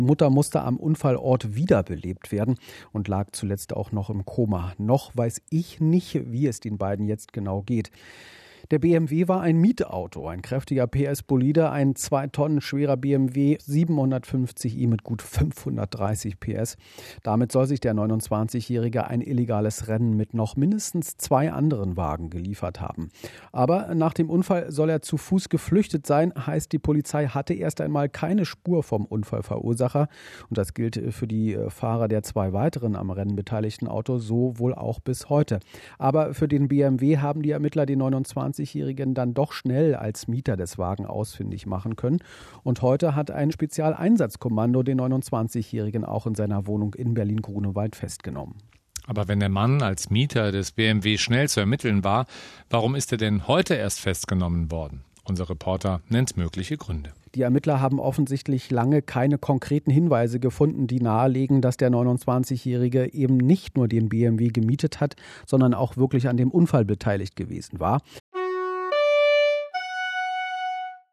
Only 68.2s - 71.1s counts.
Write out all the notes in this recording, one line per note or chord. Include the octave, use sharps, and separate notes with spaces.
F#4
D5
F#5